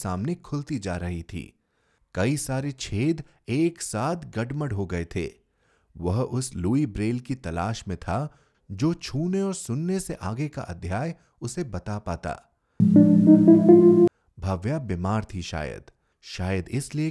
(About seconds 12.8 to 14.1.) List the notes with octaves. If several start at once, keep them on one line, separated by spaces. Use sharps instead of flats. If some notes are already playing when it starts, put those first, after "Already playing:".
Already playing: A2 F3 G#3
D4
D#4
E4
F4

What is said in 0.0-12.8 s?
सामने खुलती जा रही थी। कई सारे छेद एक साथ गडमड हो गए थे। वह उस लुई ब्रेल की तलाश में था जो छूने और सुनने से आगे का अध्याय उसे बता पाता।